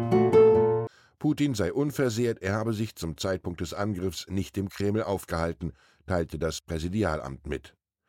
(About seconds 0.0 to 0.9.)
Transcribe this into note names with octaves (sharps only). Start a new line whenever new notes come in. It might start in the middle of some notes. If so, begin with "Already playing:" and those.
Already playing: A#2
A3 F#4
A#2 A4
A#2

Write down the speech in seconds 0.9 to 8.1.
Putin sei unversehrt, er habe sich zum Zeitpunkt des Angriffs nicht im Kreml aufgehalten, teilte das Präsidialamt mit.